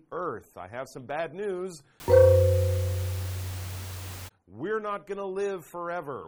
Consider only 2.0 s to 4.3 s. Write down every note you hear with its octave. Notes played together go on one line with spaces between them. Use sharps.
F#2 B4 C5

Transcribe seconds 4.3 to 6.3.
we're not going to live forever.